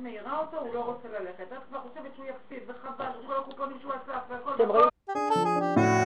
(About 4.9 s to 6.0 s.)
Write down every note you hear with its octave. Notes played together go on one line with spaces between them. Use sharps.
G4
D4 G#4
A4
F3
G#4
D4 G4
A2 F#4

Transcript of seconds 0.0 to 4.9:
מעירה אותו, הוא לא רוצה ללכת. את כבר חושבת שהוא יפסיד, וחבל, וכל הקופונים שהוא אסף, והכל... אתם רואים